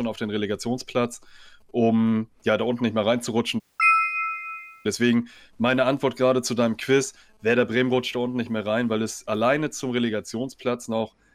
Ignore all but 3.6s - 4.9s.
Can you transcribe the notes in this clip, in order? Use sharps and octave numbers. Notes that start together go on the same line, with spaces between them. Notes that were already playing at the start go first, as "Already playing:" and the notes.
E6 C7 D#7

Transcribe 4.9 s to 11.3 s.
Deswegen meine Antwort gerade zu deinem Quiz: Werder Bremen rutscht da unten nicht mehr rein, weil es alleine zum Relegationsplatz noch